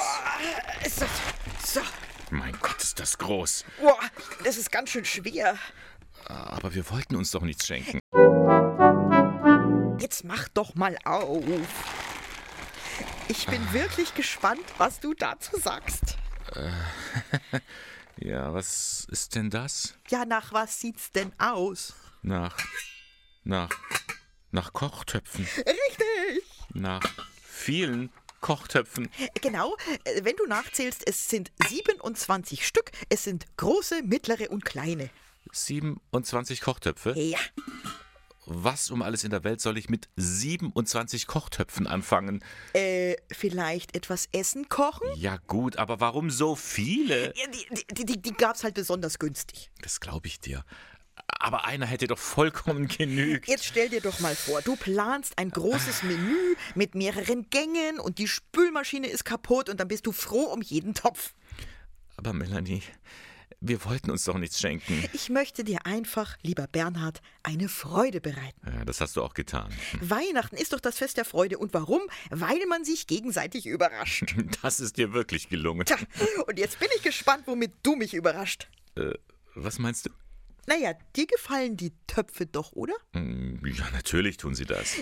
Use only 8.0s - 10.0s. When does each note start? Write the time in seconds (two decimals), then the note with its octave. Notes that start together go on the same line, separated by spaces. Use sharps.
8.14 F#2 E3 A#3 C#4 G4 B4
8.47 E4 G4
8.79 G1 G2 E3 D4 F#4
9.12 C#4 E4
9.43 A#1 A#2 G3 B3 D4